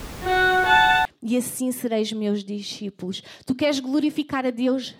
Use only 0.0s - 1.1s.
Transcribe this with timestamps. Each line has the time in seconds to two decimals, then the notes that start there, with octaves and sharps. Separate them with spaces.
0.23 F#4 F#5
0.64 F#5 A5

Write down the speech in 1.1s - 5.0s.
e assim sereis meus discípulos. Tu queres glorificar a Deus?